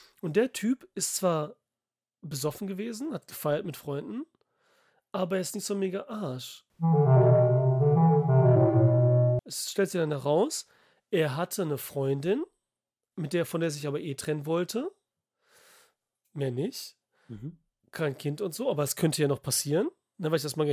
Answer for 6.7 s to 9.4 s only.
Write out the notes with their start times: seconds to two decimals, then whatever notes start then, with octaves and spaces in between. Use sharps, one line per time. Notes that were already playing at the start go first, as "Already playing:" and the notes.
6.82 E3
6.93 D3
7.06 C3
7.17 B2
7.48 C3
7.80 D3
7.95 E3
8.11 D3
8.27 C3
8.42 B2
8.56 A2
8.70 B2